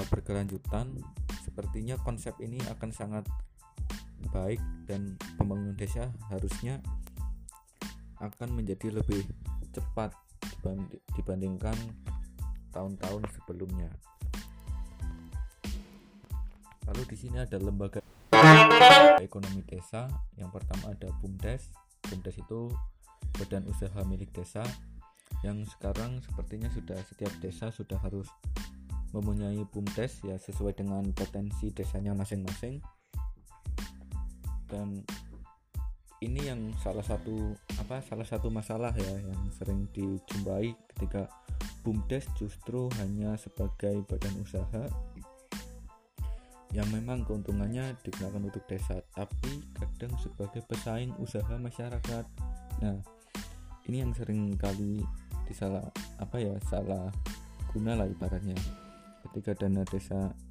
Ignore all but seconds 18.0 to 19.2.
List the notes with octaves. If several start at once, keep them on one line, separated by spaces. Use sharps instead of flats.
A2
D#3
A3
A#3
B3
C#4
D4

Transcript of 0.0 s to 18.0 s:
berkelanjutan sepertinya konsep ini akan sangat baik dan pembangunan desa harusnya akan menjadi lebih cepat dibandingkan tahun-tahun sebelumnya. Lalu di sini ada lembaga